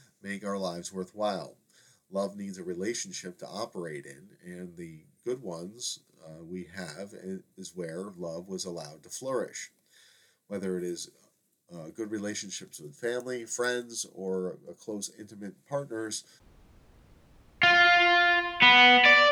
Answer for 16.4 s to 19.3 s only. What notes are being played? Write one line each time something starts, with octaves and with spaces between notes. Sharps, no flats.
F4
B3
D5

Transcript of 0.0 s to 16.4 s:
make our lives worthwhile. Love needs a relationship to operate in, and the good ones uh, we have is where love was allowed to flourish. Whether it is uh, good relationships with family, friends, or close, intimate partners,